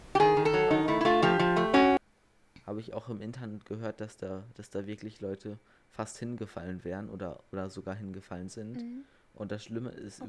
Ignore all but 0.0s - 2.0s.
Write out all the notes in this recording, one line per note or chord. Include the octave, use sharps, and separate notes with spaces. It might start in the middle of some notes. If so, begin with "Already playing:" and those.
G4
D#3 G#4
D#3
A4
F#3
D#3 D#4
A3 E4
E4
A3 F4
F3 G4
F3
A3
C#4 F#4